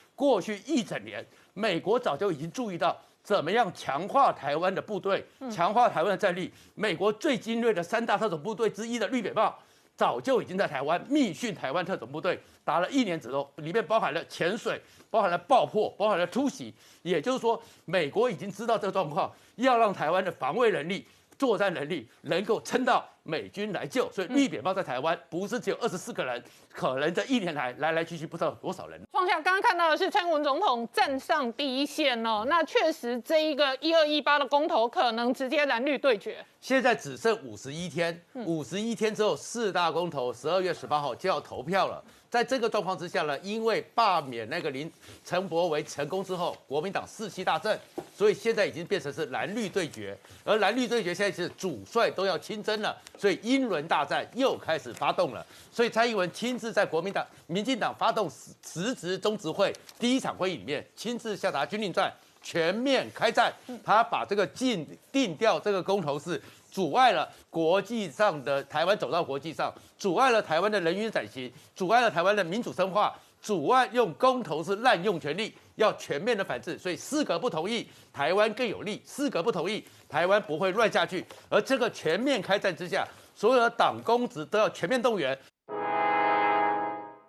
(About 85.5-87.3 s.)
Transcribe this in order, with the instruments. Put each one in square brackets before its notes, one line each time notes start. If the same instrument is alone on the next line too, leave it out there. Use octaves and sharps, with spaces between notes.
[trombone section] A1 C3 E3 G#3 D#4 G#4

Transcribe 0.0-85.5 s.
过去一整年，美国早就已经注意到。怎么样强化台湾的部队，强化台湾的战力？美国最精锐的三大特种部队之一的绿扁豹，早就已经在台湾密训台湾特种部队，打了一年之后，里面包含了潜水，包含了爆破，包含了突袭。也就是说，美国已经知道这个状况，要让台湾的防卫能力。作战能力能够撑到美军来救，所以绿扁豹在台湾不是只有二十四个人，可能这一年来来来去去不知道多少人。放下，刚刚看到的是蔡英文总统站上第一线哦，那确实这一个一二一八的公投可能直接蓝绿对决。现在只剩五十一天，五十一天之后四大公投十二月十八号就要投票了。在这个状况之下呢，因为罢免那个林陈伯维成功之后，国民党士气大振，所以现在已经变成是蓝绿对决，而蓝绿对决现在是主帅都要亲征了，所以英伦大战又开始发动了。所以蔡英文亲自在国民党、民进党发动辞职中执会第一场会议里面，亲自下达军令状，全面开战。他把这个禁定掉这个公投是。阻碍了国际上的台湾走到国际上，阻碍了台湾的人员转型，阻碍了台湾的民主深化，阻碍用公投是滥用权力，要全面的反制。所以四个不同意，台湾更有利；四个不同意，台湾不会乱下去。而这个全面开战之下，所有的党公职都要全面动员。